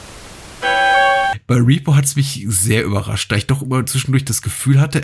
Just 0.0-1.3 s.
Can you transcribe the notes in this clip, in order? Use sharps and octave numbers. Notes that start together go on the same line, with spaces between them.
E3 B4 C#5 G5
C#5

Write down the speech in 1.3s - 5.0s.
Bei Repo hat es mich sehr überrascht, da ich doch immer zwischendurch das Gefühl hatte,